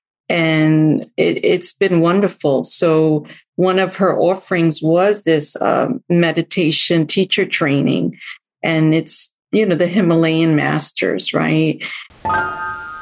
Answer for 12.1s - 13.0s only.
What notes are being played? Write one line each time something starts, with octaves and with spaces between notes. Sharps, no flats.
A5 D#6 F6 G6